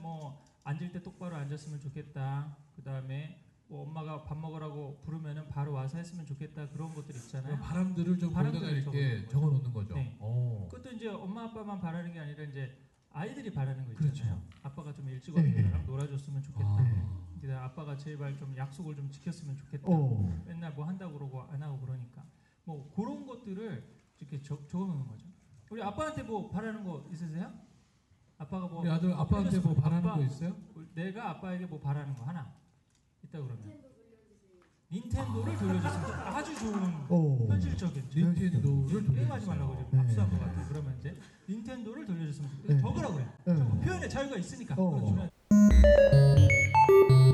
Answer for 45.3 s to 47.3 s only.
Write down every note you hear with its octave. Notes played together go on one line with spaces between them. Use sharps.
G#3
B1
D5
C#5
C#3
G2
C#7
A5
G4
C3